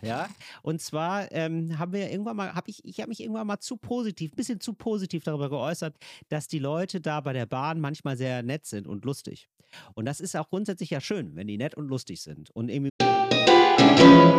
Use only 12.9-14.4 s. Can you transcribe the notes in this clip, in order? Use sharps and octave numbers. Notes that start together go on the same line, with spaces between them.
G4
D#5
F4 G4 G#4 B4 F#5
D3 G3 G#3 C#4 D4 E4
E3 F3 G#3 C#4 B4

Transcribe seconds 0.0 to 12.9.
Ja. Und zwar ähm, haben wir irgendwann mal, habe ich, ich habe mich irgendwann mal zu positiv, ein bisschen zu positiv darüber geäußert, dass die Leute da bei der Bahn manchmal sehr nett sind und lustig. Und das ist auch grundsätzlich ja schön, wenn die nett und lustig sind und irgendwie